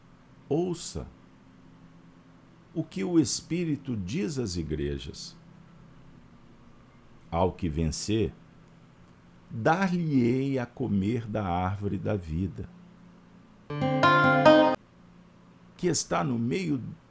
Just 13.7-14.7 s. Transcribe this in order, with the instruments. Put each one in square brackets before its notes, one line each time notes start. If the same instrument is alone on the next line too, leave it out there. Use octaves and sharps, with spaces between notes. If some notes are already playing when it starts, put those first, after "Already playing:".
Already playing: [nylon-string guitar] D3
C4
[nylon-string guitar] D3 [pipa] F4
[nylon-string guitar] C4
[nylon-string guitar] C4 [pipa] D#4